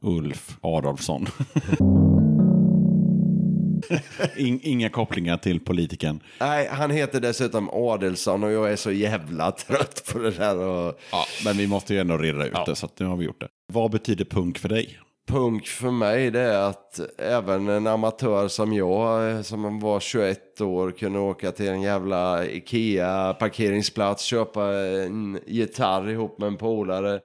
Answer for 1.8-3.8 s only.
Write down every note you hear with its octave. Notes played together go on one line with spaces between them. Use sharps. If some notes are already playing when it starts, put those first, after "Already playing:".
Already playing: F#2 G3 C4
D#3
A3
F#3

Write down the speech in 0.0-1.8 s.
Ulf Adolfsson.